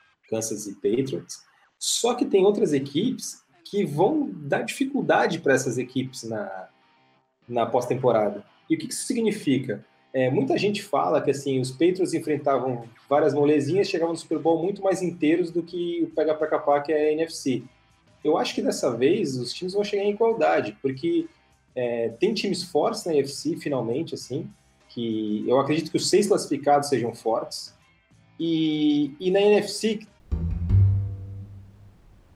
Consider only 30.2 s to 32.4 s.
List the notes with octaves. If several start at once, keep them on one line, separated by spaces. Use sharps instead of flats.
E2
F2
G2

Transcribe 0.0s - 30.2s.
Kansas e Patriots. Só que tem outras equipes que vão dar dificuldade para essas equipes na, na pós-temporada. E o que isso significa? É, muita gente fala que assim os Patriots enfrentavam várias molezinhas, chegavam no Super Bowl muito mais inteiros do que o pega para capar que é a NFC. Eu acho que dessa vez os times vão chegar em igualdade, porque é, tem times fortes na NFC finalmente, assim, que eu acredito que os seis classificados sejam fortes. E, e na NFC,